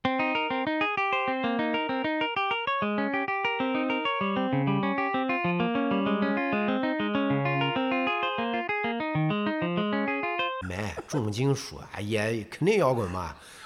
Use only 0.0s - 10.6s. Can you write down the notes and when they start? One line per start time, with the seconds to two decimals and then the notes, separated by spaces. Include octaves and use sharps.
0.05 C4
0.19 D#4
0.35 A#4
0.50 C4
0.67 D#4
0.81 G#4
0.97 G4
1.13 C5
1.28 C4
1.44 A#3
1.59 D#4
1.74 A#4
1.89 C4
2.04 D#4
2.21 A#4
2.37 G4
2.51 A#4
2.67 C#5
2.82 G#3
2.98 C#4
3.14 G4
3.28 G4
3.45 A#4
3.60 C4
3.75 D#4
3.90 A#4
4.05 C#5
4.21 G3
4.36 C4
4.53 C#3
4.67 G3
4.83 C#4
4.98 G4
5.14 C4
5.29 F4
5.45 F3
5.60 A#3
5.75 C#4
5.91 G3
6.06 G#3
6.22 C#4
6.37 F4
6.53 G#3
6.68 C4
6.83 D#4
7.00 G#3
7.15 C#4
7.30 C#3
7.45 F4
7.61 A#4
7.76 C4
7.91 F4
8.07 G#4
8.23 C5
8.38 A#3
8.54 F4
8.69 G#4
8.84 A#3
9.00 D#4
9.15 D#3
9.30 G#3
9.46 D#4
9.62 F3
9.77 G#3
9.93 C#4
10.08 G#4
10.23 F4
10.39 C5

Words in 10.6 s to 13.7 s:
买 重金属，哎也肯定摇滚嘛？